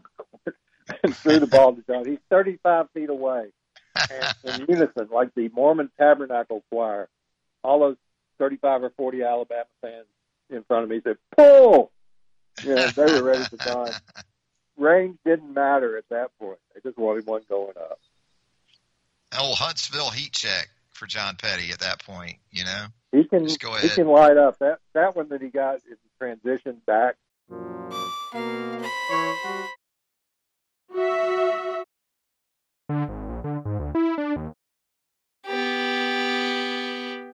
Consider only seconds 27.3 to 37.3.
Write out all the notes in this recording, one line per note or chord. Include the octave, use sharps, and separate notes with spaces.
F#2 A#2 F3
D6
B2 A#3 F5
C5 B5
E3 C#5
G3 F#4
F#4 E5
D3
G#1
A#1
D3
G#2
D2
E4
D4
D#2
B3 G4